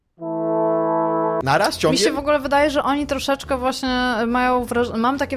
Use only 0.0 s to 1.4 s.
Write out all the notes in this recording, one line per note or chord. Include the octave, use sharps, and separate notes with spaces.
E3 A3 E4 A4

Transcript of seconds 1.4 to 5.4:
naraz, ciągiem? Mi się w ogóle wydaje, że oni troszeczkę właśnie mają, wraż... mam takie